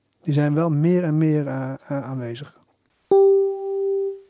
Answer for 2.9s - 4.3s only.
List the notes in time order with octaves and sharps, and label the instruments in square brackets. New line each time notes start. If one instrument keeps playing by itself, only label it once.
[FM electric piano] G4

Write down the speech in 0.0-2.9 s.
die zijn wel meer en meer eh, aanwezig.